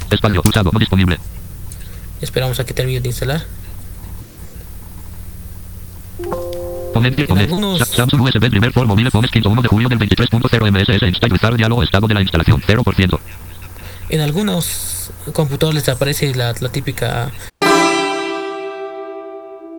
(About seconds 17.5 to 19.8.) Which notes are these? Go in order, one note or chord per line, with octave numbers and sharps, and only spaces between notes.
E4 G4